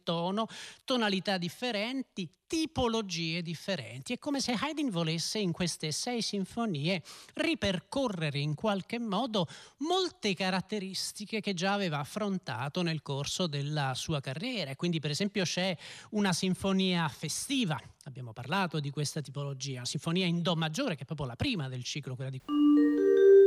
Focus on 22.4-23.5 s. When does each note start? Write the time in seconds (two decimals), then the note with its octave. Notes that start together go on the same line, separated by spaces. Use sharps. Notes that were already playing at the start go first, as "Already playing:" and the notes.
22.49 D4
22.77 A#4
22.98 G4
23.17 G4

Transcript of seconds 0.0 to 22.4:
tono, tonalità differenti, tipologie differenti. È come se Haydn volesse in queste sei sinfonie ripercorrere in qualche modo molte caratteristiche che già aveva affrontato nel corso della sua carriera. Quindi per esempio c'è una sinfonia festiva abbiamo parlato di questa tipologia, sinfonia in Do maggiore, che è proprio la prima del ciclo, quella di